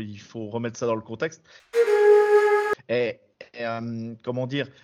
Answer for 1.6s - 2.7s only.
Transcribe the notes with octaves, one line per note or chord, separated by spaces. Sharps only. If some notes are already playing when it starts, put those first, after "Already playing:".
A#4
G#4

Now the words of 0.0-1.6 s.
Il faut remettre ça dans le contexte.